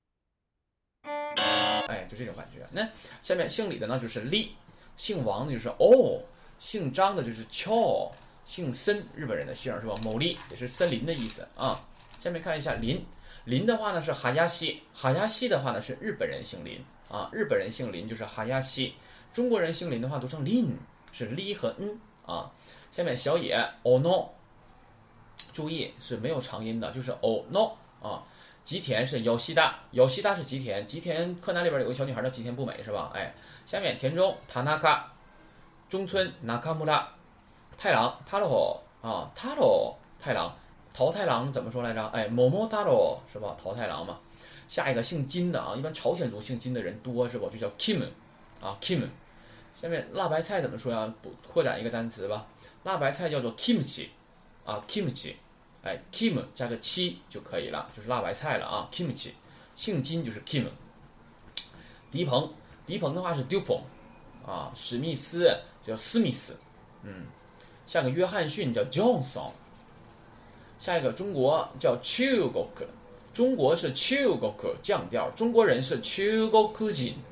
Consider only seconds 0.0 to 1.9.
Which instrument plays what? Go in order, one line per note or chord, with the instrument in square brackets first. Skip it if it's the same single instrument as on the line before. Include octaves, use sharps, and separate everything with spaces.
[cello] D4
[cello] D4 D#4 [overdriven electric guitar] C5 F#5 [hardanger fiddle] C#5 F5